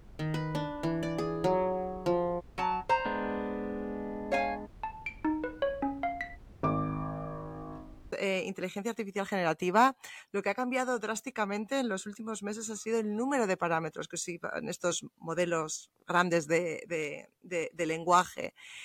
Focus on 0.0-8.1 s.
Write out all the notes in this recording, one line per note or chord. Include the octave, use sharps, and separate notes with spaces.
D#3
B4
D4
E3
D5
G#4
F#3
F3
F#3 A5
C5 A#5
G#3 B3 D4
C#5 F5 G#5
A5
D7
D#4
B4
C#5
C#4
F5
B6
G#1 D6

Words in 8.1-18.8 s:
eh, inteligencia artificial generativa. Lo que ha cambiado drásticamente en los últimos meses ha sido el número de parámetros que se en estos modelos grandes de, de, de lenguaje.